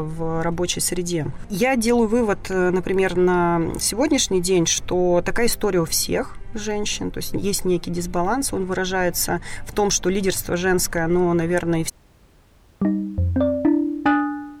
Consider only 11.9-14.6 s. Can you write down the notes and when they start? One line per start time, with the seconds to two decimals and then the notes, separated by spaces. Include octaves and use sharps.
12.82 G3 D#4
13.18 F2
13.36 C4 D5
13.65 D4 E4
14.06 D4 G#5 D#6 F#6 A6